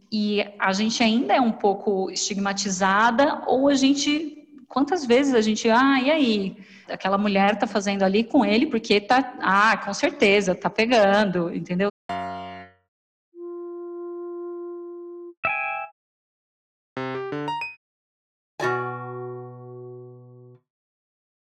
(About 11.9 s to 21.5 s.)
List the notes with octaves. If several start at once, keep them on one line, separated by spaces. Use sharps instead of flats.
F#2 F5
F4
E5 G5 G#5
C3
G4
D3
A#5
D#7
B2 F#4 D5 G#5